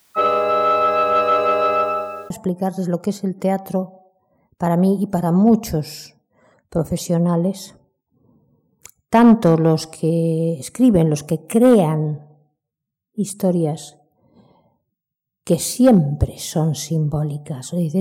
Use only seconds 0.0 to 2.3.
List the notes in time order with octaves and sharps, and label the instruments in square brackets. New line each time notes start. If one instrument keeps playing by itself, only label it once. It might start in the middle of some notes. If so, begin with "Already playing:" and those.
[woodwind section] G2 G#3 G#4 E6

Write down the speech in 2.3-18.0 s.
explicarles lo que es el teatro para mí y para muchos profesionales, tanto los que escriben, los que crean historias que siempre son simbólicas. O dice,